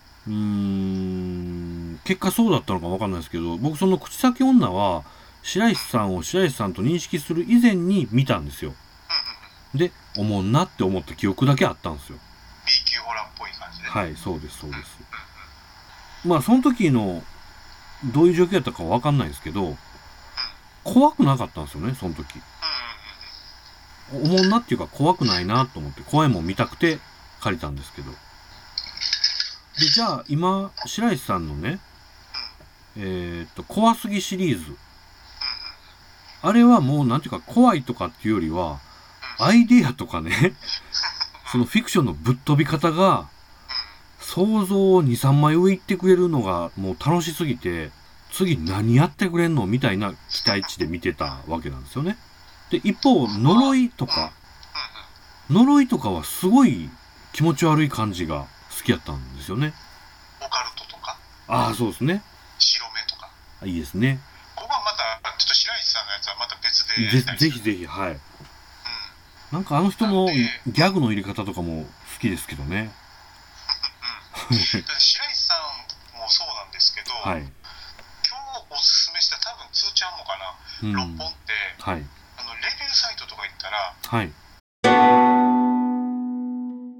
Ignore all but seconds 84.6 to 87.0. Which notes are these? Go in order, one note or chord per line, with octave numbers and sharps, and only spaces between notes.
B3 D4 F#4